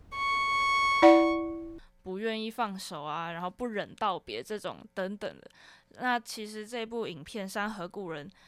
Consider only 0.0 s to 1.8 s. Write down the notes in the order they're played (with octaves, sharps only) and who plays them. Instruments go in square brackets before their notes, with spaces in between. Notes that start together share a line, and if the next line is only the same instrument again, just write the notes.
[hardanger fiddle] C#6
[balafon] E4 D5 F#5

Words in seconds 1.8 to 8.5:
不愿意放手啊，然后不忍道别这种等等的。那其实这部影片《山河故人》，